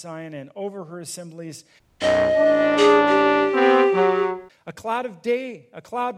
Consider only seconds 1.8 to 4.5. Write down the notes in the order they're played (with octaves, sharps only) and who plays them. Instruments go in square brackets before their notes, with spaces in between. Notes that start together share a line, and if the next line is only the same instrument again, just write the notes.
[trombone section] B1 F#2 [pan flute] D#5
[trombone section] A1 D4
[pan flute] G#4
G4
[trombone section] B3 C4
F#3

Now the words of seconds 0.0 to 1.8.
Zion and over her assemblies